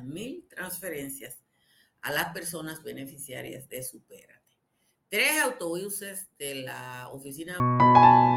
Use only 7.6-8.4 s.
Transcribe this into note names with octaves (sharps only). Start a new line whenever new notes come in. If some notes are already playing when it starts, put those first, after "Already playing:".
Already playing: B2 C#6
B2 B5
G#5
A5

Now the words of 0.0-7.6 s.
mil transferencias a las personas beneficiarias de Supera. Tres autobuses de la Oficina